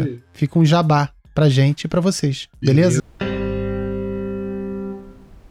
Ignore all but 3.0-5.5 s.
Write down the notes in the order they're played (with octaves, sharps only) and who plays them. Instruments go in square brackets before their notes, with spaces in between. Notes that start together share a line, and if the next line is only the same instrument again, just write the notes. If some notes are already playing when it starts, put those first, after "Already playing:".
[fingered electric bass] G#1 G#3 [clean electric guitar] G3 C4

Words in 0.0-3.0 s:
Isso aí. Fica um jabá pra gente e pra vocês. Beleza?